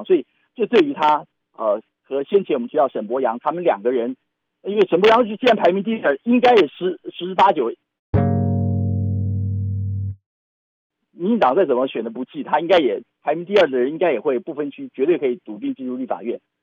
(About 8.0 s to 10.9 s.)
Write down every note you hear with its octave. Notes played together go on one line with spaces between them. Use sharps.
G2 C#3 F#3 A#3